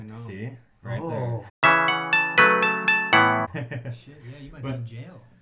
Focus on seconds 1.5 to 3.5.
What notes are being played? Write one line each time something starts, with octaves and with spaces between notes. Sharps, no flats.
C#3 E3 C#4 E5
F#5
A5
C#3 F#3 A3 B4
A5
A5
A2 E3 B3 E4 F#5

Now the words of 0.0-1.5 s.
I know. See? Right Oh.